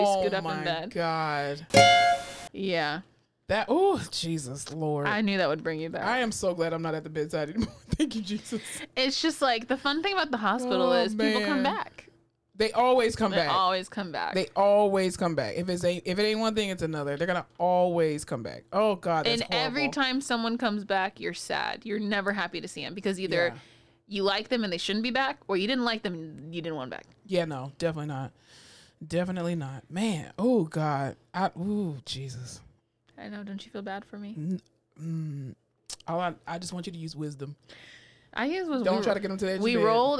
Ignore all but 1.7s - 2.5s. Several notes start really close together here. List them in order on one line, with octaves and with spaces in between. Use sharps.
C#5 F5 F#5